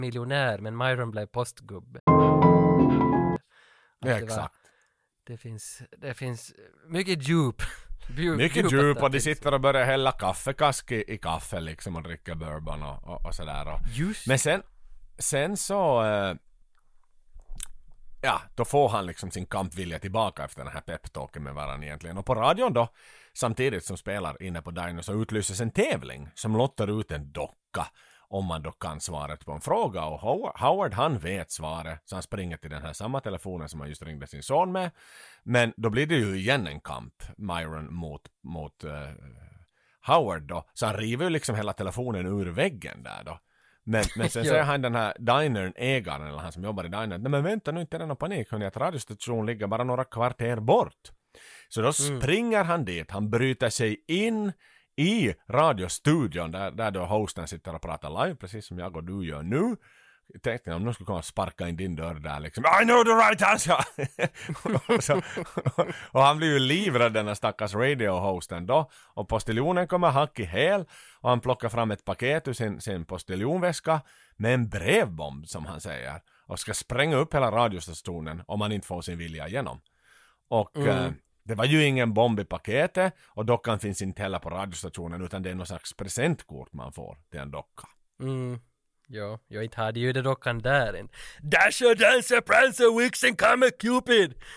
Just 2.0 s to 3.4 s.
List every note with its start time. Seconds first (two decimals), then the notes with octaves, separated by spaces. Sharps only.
2.07 F1 F2 D#3 C6
2.42 F1 F2 D#3 B5
2.77 D2 C3 F3
3.01 B5
3.13 C3 F3 G#5